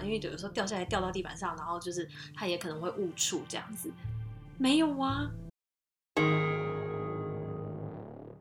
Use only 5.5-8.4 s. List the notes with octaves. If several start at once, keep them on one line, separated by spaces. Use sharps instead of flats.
D1 G#1 D#3 G#4